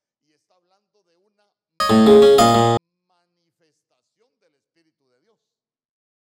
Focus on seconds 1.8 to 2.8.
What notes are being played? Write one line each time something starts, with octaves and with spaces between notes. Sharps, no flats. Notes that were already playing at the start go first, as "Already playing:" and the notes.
Already playing: C#5 D#5
A2
C#3
C#4
A#2 D#5 F5
A#2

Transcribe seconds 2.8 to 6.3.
manifestación del Espíritu de Dios.